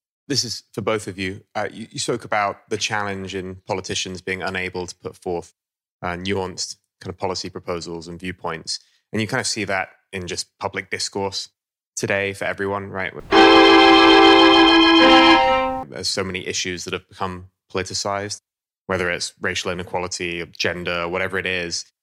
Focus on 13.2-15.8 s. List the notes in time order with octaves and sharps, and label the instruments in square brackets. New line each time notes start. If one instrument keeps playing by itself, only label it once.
[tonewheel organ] E4 G#5 C6 [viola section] G4 A4 C5
[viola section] C4 A#5